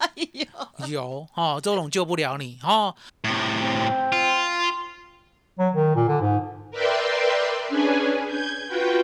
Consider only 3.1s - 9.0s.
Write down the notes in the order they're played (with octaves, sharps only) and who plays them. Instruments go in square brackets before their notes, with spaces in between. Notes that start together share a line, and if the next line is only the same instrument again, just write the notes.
[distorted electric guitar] A2 C3
[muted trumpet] C4
[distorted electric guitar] F4
[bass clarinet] F#3
D#3
A#2
D3
G#2
[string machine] A#4 B4 D5 E5 G5 C6
C#4 D4 G#4 B4 G#5
G6 G#6
F4 F#4 B4 G5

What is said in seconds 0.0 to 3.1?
有有哦，周董救不了你哦。